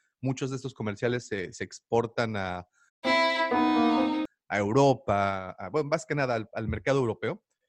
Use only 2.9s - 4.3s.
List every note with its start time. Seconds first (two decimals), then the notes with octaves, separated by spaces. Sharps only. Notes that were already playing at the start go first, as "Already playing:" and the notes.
3.05 C4 E4
3.51 B3 D#4
3.74 A#3
3.97 C4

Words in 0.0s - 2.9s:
Muchos de estos comerciales se, se exportan a,